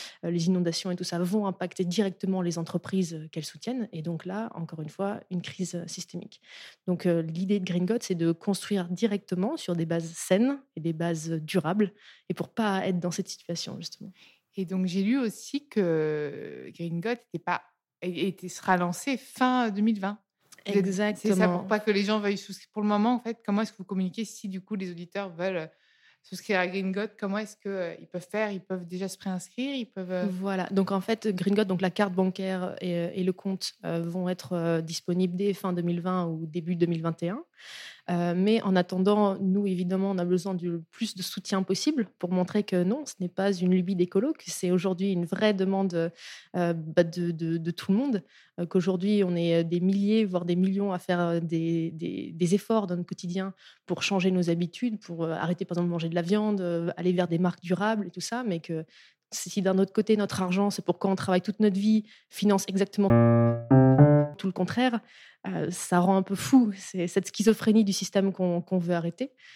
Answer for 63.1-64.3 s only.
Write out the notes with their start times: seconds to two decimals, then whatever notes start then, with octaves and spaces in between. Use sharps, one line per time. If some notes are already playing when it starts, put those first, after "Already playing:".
Already playing: A#2
63.71 C3
63.98 D3